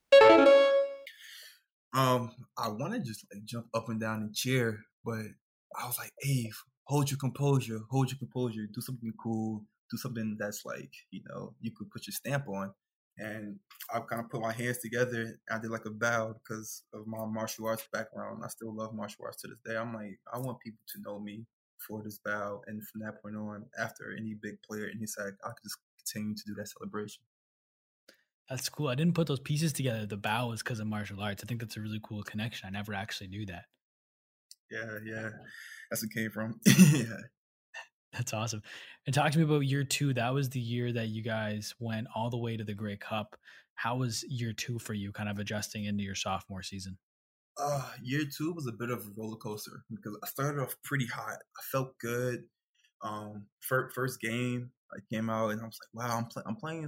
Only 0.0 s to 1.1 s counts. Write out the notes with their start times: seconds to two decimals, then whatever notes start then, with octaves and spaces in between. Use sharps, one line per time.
0.12 C#5
0.21 A4
0.29 E4
0.38 C#4
0.46 C#5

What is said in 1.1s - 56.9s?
Um, I want to just like jump up and down and cheer, but I was like, Ave, hold your composure, hold your composure, do something cool, do something that's like, you know, you could put your stamp on. And I kind of put my hands together. I did like a bow because of my martial arts background. I still love martial arts to this day. I'm like, I want people to know me for this bow. And from that point on, after any big player, any sack, I could just continue to do that celebration. That's cool. I didn't put those pieces together. The bow was because of martial arts. I think that's a really cool connection. I never actually knew that. Yeah, yeah. That's what came from. yeah. That's awesome. And talk to me about year two. That was the year that you guys went all the way to the Grey Cup. How was year two for you, kind of adjusting into your sophomore season? Uh, year two was a bit of a roller coaster because I started off pretty hot. I felt good. Um, first, first game, I came out and I was like, wow, I'm, I'm playing